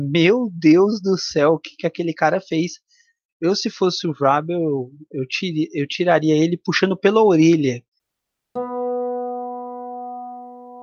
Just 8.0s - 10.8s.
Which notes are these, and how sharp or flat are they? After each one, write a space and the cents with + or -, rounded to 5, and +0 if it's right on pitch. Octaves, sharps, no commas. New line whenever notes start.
B3 -5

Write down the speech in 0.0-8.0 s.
Meu Deus do céu, o que, que aquele cara fez? Eu, se fosse o Rabel, eu, eu, tiri, eu tiraria ele puxando pela orelha.